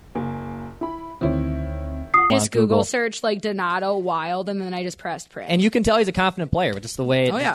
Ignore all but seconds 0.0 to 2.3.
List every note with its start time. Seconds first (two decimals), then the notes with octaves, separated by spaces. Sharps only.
0.15 F#1 A#3 G#5
0.81 E4 B5
1.21 D2 D#3 C4 E4 C#5
2.14 F4 F#5 D#6 C7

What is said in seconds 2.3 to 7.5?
just Google, Google. searched like Donato Wild, and then I just pressed print. And you can tell he's a confident player, just the way, Oh, yeah.